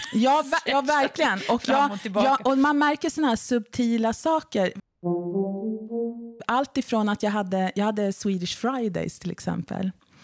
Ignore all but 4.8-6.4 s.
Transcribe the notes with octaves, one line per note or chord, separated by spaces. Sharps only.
F3
G3
A3
A#3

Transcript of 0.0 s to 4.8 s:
Ja, ja, verkligen. Och, jag, och tillbaka. ja, och man märker sådana här subtila saker.